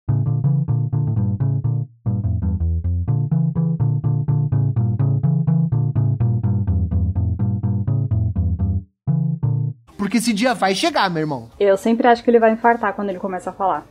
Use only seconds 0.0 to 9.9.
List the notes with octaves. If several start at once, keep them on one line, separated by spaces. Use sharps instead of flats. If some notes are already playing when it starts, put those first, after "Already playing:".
A2 C#3
A#2 D3
C#3 E3
A#2 D3
A#2 D3
A2
G2 A#2
A2 C#3
A#2 D3
G2 A#2
F2 A2
E2 G2
E2
F2
A#2 D3
C#3 E3
C#3 E3
A#2 D3
A#2 D3
A#2 D3
A2 C#3
G2 A#2
A2 C#3
C#3 E3
C#3 E3
A#2 D3
A2 C#3
G2 A#2
G2 A#2
E2 G2
E2 G2
F2 A2
G2 A#2
G2 A#2
A2 C#3
F2 A2
E2 G2
E2 G2
C#3 E3
A#2 D3